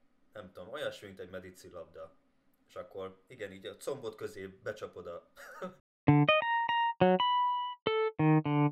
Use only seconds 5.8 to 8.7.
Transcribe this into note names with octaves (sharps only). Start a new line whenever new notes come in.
D3
D#5
A#5
A#5
F#3
B5
A4
D#3
D3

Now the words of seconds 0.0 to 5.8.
nem tudom, olyasmi, mint egy medicilabda, és akkor igen, így a combot közé becsapod a,